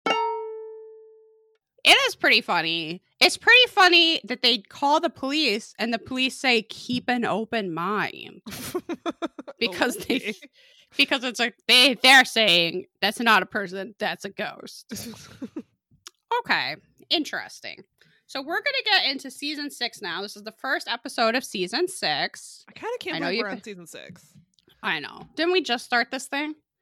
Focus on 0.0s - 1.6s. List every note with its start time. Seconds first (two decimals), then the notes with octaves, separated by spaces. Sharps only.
0.06 A4 A#5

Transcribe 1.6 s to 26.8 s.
it is pretty funny. It's pretty funny that they call the police and the police say keep an open mind because they because it's like they they're saying that's not a person, that's a ghost. Okay, interesting. So we're gonna get into season six now. This is the first episode of season six. I kind of can't I believe we're on season six. I know. Didn't we just start this thing?